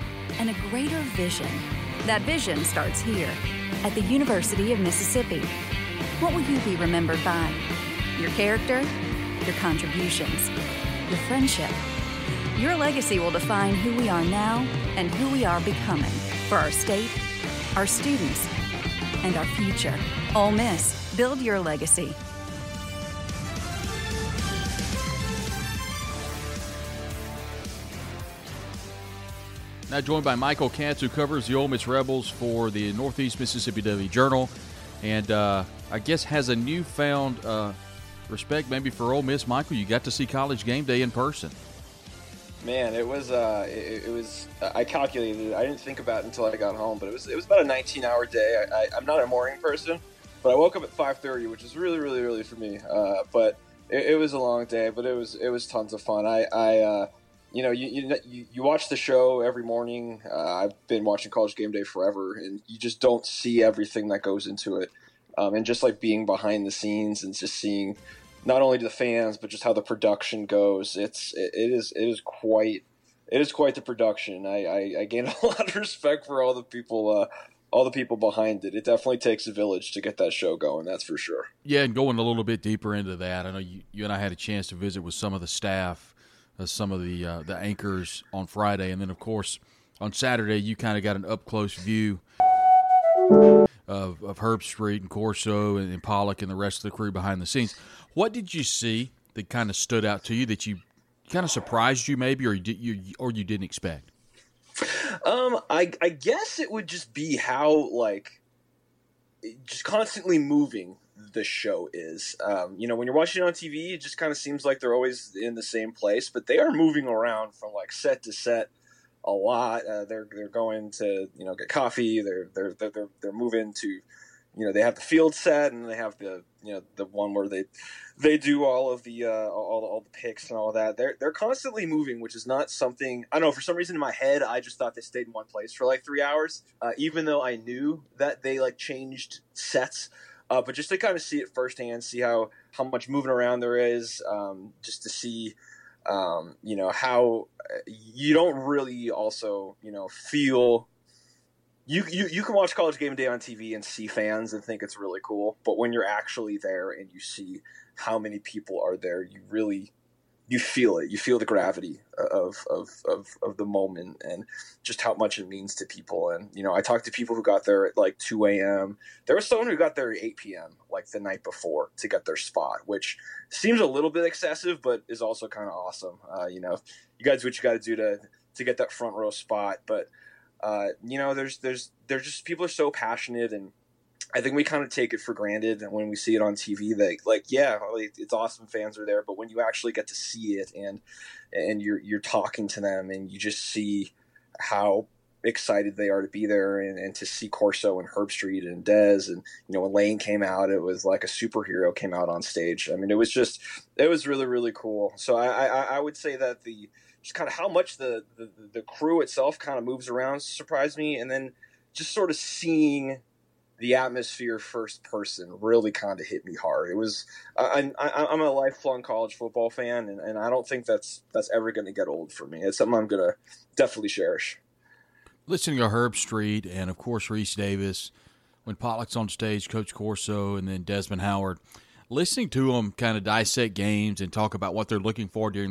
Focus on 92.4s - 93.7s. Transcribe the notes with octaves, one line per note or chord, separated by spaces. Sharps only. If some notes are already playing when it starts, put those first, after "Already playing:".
Already playing: F#5
F#5
E5
F#4
G#3 D4 A4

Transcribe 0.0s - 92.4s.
and a greater vision. That vision starts here at the University of Mississippi. What will you be remembered by? Your character? Your contributions? Your friendship? Your legacy will define who we are now and who we are becoming for our state, our students, and our future. Ole Miss, build your legacy. Now joined by Michael Katz, who covers the Ole Miss Rebels for the Northeast Mississippi Daily Journal, and uh, I guess has a newfound uh, respect maybe for Ole Miss. Michael, you got to see College Game Day in person. Man, it was uh, it, it, was. I calculated. I didn't think about it until I got home, but it was it was about a 19-hour day. I, am not a morning person, but I woke up at 5:30, which is really really early for me. Uh, but it, it, was a long day, but it was it was tons of fun. I I uh, you know, you, you, you watch the show every morning. Uh, I've been watching College Game Day forever, and you just don't see everything that goes into it. Um, and just like being behind the scenes and just seeing not only the fans but just how the production goes, it's it, it is it is quite it is quite the production. I, I, I a lot of respect for all the people uh, all the people behind it. It definitely takes a village to get that show going. That's for sure. Yeah, and going a little bit deeper into that, I know you, you and I had a chance to visit with some of the staff uh, some of the uh, the anchors on Friday, and then of course on Saturday you kind of got an up close view